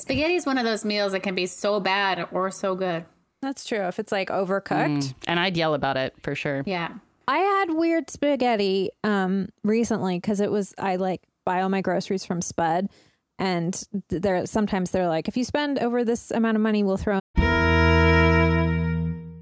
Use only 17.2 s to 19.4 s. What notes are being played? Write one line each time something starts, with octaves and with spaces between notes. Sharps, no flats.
E2 E4 A#4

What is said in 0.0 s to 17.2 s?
Spaghetti is one of those meals that can be so bad or so good. That's true. If it's like overcooked, And I'd yell about it for sure. Yeah. I had weird spaghetti um recently because it was I like buy all my groceries from Spud and th- they're sometimes they're like if you spend over this amount of money we'll throw